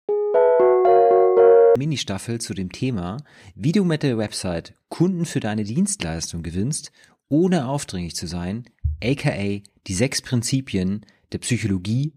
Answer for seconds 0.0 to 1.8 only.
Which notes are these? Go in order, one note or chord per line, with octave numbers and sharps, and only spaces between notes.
G#4
B4 E5 A5
F#4
A#4 C#5 F5
F#4
A#4 C#5 F5